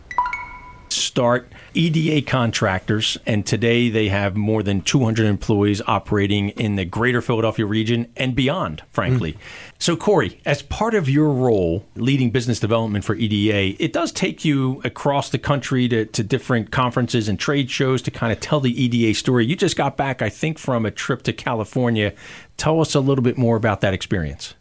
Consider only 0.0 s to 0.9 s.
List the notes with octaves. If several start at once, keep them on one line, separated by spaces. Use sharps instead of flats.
B6
B5
F6
C#7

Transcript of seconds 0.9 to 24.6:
start EDA Contractors. And today they have more than 200 employees operating in the greater Philadelphia region and beyond, frankly. Hmm. So, Cory, as part of your role leading business development for EDA, it does take you across the country to, to different conferences and trade shows to kind of tell the EDA story. You just got back, I think, from a trip to California. Tell us a little bit more about that experience.